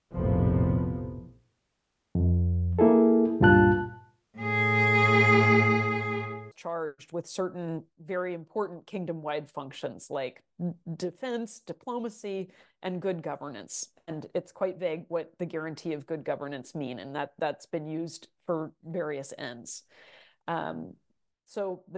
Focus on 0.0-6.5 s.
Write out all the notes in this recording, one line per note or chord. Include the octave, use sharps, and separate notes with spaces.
F1 A#1 A2 C3 F3 B3
F2
A#3 E4 G#4 A4
C#2 G2 A#2 F4 A5 F#6
A2 G#4